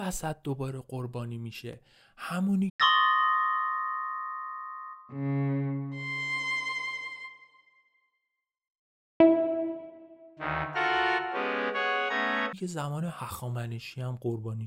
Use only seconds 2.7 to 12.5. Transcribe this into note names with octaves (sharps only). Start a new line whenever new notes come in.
C6 C#6 D#6 E6 A6 A#6
C#3
C6
E4
D2 D#3
F4 F#4 A4 A#4 F#5 F6
G#3 B3 C#4 G4
G#4 C#5 F#5
A3 B3 C#4 A#5 G#6